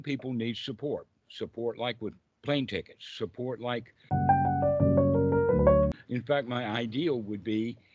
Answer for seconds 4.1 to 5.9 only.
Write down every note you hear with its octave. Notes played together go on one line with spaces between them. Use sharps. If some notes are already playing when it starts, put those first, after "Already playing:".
F#2 C#3 G3 A#3 F#5
G5
F#5
D5
F#2 C#3 G3 A#3 D5
C#5
A#4
A#4
D2 D3 F#3 B4
B4
C#5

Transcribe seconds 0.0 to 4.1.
people need support, support like with plane tickets, support like,